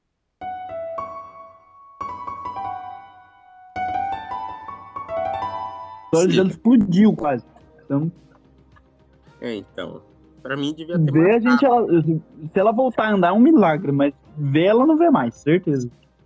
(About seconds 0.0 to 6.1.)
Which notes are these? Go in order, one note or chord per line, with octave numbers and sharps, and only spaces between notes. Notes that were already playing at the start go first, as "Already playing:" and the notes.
F#5
E5
C#6
C#6
B5
C#6
B5
G5
F#5
F#5
F#5
G5
A5
B5
A5
C#6
C#6
E5
F#5
G5
A5
B5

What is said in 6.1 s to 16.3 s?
Os olhos dela explodiu quase. Então... É, então. Pra mim devia ter Ver a gente, ela, se ela voltar a andar é um milagre, mas ver ela não vê mais, certeza.